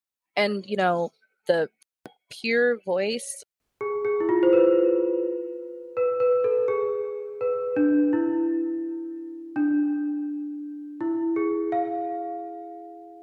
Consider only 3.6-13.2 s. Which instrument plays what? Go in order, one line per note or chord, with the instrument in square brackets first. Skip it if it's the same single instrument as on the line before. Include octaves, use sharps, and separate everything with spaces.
[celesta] G#4
G#4
E4
F4
C5
B4
B4
B4
A4
G#4
B4
D4
E4
D4
E4
G#4
F5